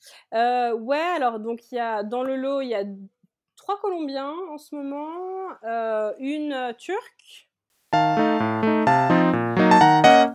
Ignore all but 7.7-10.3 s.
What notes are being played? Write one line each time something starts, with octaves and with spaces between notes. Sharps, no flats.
D#3 F5 A5
A3 D#4
A2
A3 D#4
C3 F5 A5
F3 C4 D#4
A#2
F#3 A#3 D#4
A5
D#3 F#5 A#5
A#3 C#4 D#5 F#5